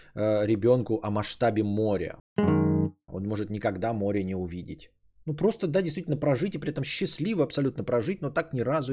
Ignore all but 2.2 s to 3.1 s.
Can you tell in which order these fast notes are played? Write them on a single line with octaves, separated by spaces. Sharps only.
G#3 F#2 D#3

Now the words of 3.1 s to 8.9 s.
Он может никогда море не увидеть. Ну просто, да, действительно прожить и при этом счастливо абсолютно прожить, но так ни разу